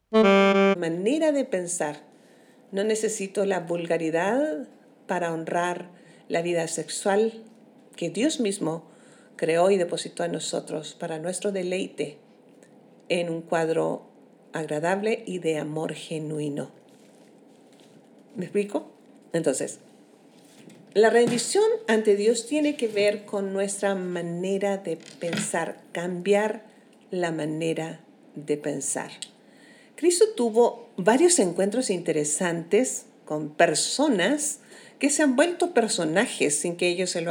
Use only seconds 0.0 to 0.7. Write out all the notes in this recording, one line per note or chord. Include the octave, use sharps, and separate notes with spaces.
A3
G3
G3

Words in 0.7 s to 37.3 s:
manera de pensar, no necesito la vulgaridad para honrar la vida sexual que Dios mismo creó y depositó en nosotros para nuestro deleite en un cuadro agradable y de amor genuino. ¿Me explico? Entonces, la rendición ante Dios tiene que ver con nuestra manera de pensar, cambiar la manera de pensar. Cristo tuvo varios encuentros interesantes con personas que se han vuelto personajes sin que ellos se lo